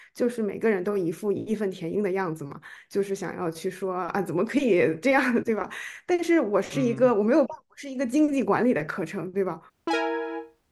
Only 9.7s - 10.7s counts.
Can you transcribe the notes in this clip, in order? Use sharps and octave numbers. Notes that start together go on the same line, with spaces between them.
E4 A#4 G#5